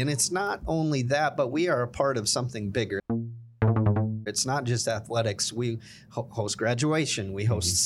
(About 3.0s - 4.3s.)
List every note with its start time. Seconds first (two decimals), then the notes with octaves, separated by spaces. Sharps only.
3.10 A#2
3.62 A2
3.68 A#2
3.76 A2
3.86 G#2
3.96 A2